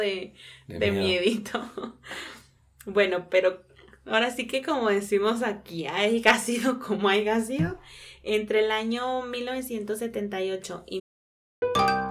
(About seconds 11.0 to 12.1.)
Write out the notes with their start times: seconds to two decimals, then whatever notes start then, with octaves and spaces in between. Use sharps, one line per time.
11.62 B4
11.75 C2 G5 D6 D#6
11.88 G6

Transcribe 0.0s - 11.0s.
de, de, miedito. bueno, pero ahora sí que como decimos aquí, haya sido como haya sido, entre el año 1978 y